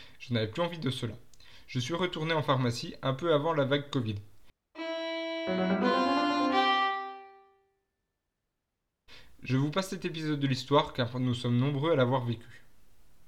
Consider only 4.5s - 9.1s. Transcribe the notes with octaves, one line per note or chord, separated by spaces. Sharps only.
E4
F#3
F#3
G3
B3 F4
C4
C#4
D4
D4
C4
G4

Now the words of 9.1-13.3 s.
Je vous passe cet épisode de l'histoire car nous sommes nombreux à l'avoir vécu.